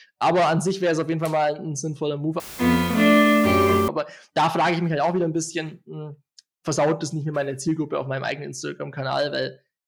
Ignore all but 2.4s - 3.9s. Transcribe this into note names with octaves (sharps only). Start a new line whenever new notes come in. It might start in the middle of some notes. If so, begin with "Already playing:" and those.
F2 B3
A3 D4
F#2 A2 G4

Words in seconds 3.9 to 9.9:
Aber da frage ich mich halt auch wieder ein bisschen, mh, hm, versaut das nicht mit meiner Zielgruppe auf meinem eigenen Instagram-Kanal, weil